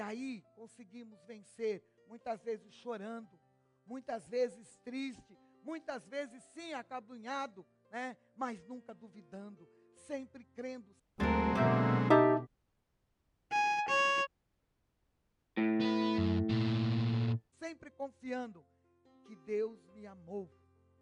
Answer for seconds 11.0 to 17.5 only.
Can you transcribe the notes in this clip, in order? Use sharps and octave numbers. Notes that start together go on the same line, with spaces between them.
D2 F#3 G#3 C4 D4 A#4
B2 D3 A#3 E5 G6
D#4 G4 E5 A5
G#5
C#5
A2
B3 B4
F#2
A#2 A3